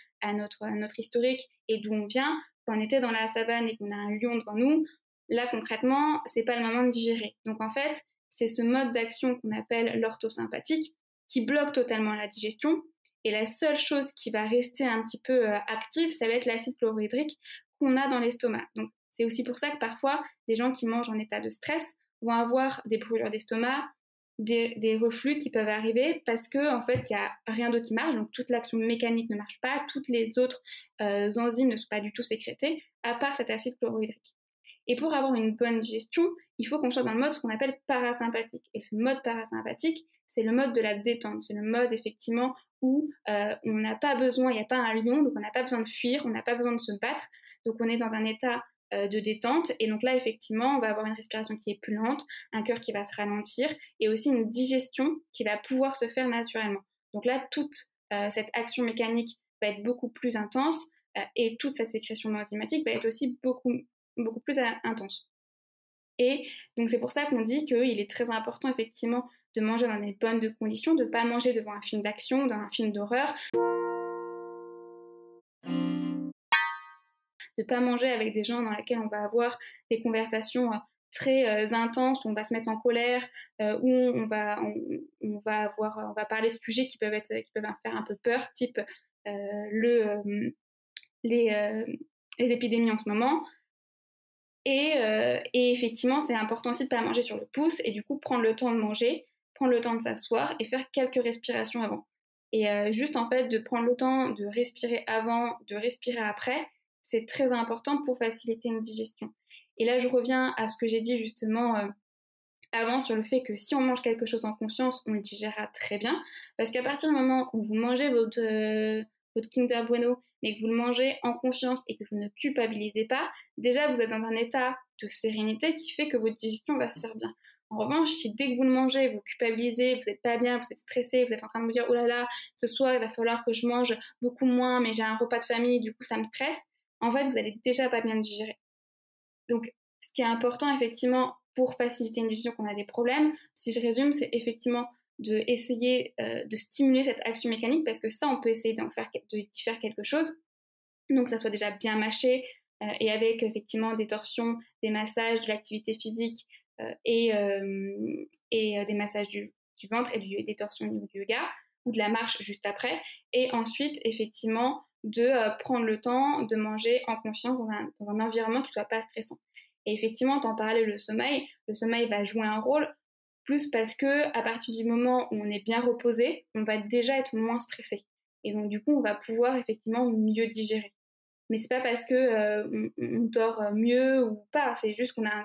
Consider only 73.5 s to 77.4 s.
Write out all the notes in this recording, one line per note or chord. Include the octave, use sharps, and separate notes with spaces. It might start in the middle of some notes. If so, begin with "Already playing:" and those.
F4 A#4
F3 C4 D4
A#5 C#6 D#6 G6 A6 B6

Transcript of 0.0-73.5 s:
à notre, notre historique et d'où on vient, quand on était dans la savane et qu'on a un lion devant nous, là, concrètement, c'est pas le moment de digérer. Donc, en fait, c'est ce mode d'action qu'on appelle l'orthosympathique qui bloque totalement la digestion. Et la seule chose qui va rester un petit peu euh, active, ça va être l'acide chlorhydrique qu'on a dans l'estomac. Donc, c'est aussi pour ça que parfois, des gens qui mangent en état de stress vont avoir des brûlures d'estomac, des, reflux qui peuvent arriver parce que en fait, il y a rien d'autre qui marche. Donc toute l'action mécanique ne marche pas, toutes les autres euh, enzymes ne sont pas du tout sécrétées, à part cet acide chlorhydrique. Et pour avoir une bonne digestion, il faut qu'on soit dans le mode ce qu'on appelle parasympathique. Et ce mode parasympathique, c'est le mode de la détente. C'est le mode effectivement où euh, on n'a pas besoin, il n'y a pas un lion, donc on n'a pas besoin de fuir, on n'a pas besoin de se battre. Donc on est dans un état euh, de détente. Et donc là, effectivement, on va avoir une respiration qui est plus lente, un cœur qui va se ralentir et aussi une digestion qui va pouvoir se faire naturellement. Donc là, toute euh, cette action mécanique va être beaucoup plus intense euh, et toute cette sécrétion enzymatique va être aussi beaucoup, beaucoup plus intense. Et donc c'est pour ça qu'on dit qu'il est très important effectivement de manger dans des bonnes conditions, de pas manger devant un film d'action, dans un film d'horreur,